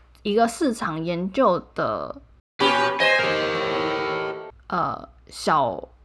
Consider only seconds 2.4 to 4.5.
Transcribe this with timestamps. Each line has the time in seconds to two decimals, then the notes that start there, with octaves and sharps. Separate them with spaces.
2.60 A#2 C#4 G4 B4 B5
3.00 C5 D#5 G#5
3.19 G4 A#4
3.55 A2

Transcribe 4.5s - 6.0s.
呃小。